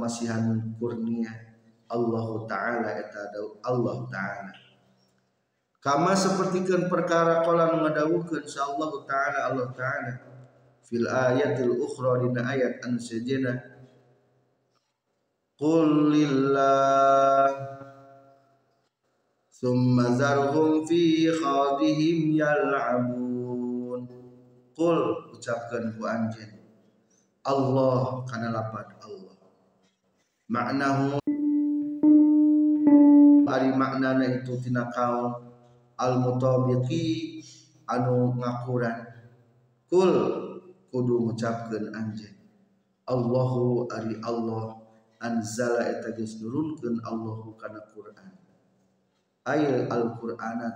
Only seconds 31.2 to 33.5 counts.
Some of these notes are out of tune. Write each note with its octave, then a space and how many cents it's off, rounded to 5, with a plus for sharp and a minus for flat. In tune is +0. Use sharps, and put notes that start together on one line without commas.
D4 +0
D4 +45
D4 -25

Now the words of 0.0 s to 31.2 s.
masihan kurnia. Allah taala eta Allah taala. Kama sapertikeun perkara qala nu ngadawuhkeun Allah taala Allah taala. Fil ayatil ukhra dina ayat an sejena qul lillah summa zarhum fi khadihim yal'abun qul ucapkeun ku anjeun Allah kana lapan Allah. Maknahu